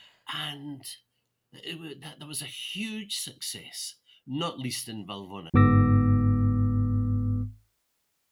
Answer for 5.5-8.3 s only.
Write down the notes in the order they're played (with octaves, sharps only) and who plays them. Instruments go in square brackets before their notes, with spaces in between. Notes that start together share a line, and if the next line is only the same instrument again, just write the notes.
[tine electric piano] G1 G#2 B3 D6 E6 A#6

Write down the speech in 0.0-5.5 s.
and it, that, that was a huge success not least in Valvona